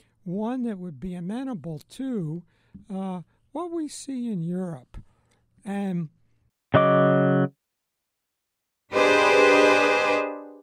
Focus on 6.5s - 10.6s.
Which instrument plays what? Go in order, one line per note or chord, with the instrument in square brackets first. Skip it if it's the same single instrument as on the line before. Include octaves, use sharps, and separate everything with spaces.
[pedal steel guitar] C#3 F#3 D#5 D6
[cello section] D4 G4 G#4 B4 C5 D#5